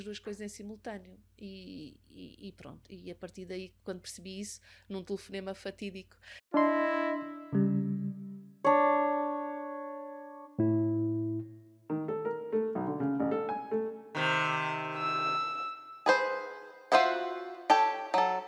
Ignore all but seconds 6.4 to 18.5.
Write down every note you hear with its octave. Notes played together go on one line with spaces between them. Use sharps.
D4 E4 D#5 C6
C#3 G3
D4 C#5
A2 E4
D#3
A4
A#4
A3
B1
D3
C#3
A1
A4
G#5
A3
C3 D#3
E6
G#4 B4 C5
F4 F#4 C5 E5 F#5
G4 A4 C#5 G5
F#3 A4